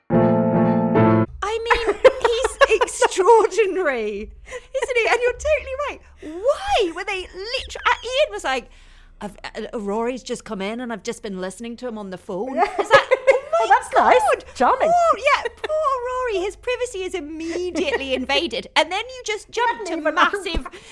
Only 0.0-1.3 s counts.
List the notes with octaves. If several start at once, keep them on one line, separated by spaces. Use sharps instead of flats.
A#2 F3 A3
A#2 F3 A3
A2 F3 A3 A4